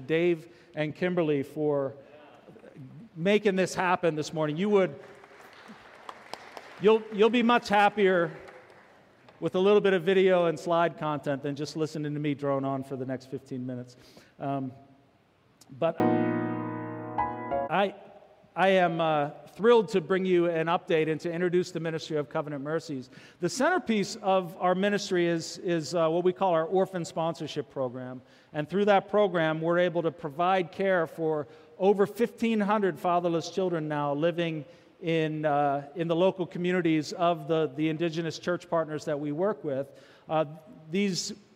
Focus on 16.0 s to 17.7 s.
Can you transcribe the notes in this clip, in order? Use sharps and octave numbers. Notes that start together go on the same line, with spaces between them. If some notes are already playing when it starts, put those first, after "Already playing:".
Already playing: A#2 F3 B3 D#4 F#5
G#5 B5
C#5 F5